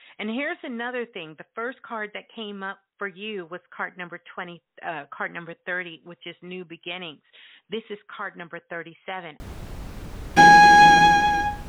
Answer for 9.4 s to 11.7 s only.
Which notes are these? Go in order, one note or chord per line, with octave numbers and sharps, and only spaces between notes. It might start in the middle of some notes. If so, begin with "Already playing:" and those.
G#5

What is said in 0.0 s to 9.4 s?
And here's another thing. The first card that came up for you was card number 20, uh, card number 30, which is new beginnings. This is card number 37.